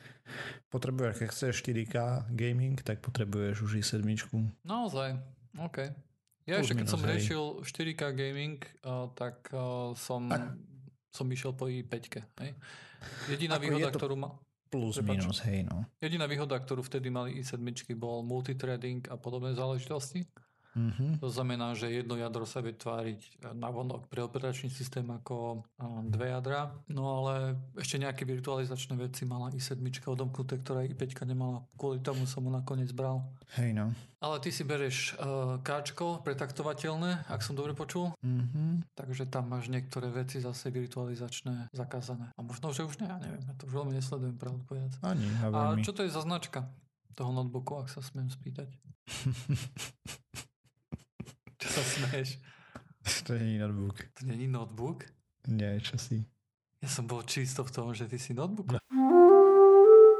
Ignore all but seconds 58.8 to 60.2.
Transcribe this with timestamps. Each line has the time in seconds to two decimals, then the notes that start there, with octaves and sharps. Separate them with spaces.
58.92 C4
59.10 F4
59.29 G4
59.84 A4